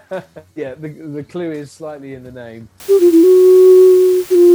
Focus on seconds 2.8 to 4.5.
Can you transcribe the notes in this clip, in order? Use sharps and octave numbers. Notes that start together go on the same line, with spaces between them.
G4
F4
E4
F#4
F#4
F4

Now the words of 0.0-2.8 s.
yeah, the, the clue is slightly in the name.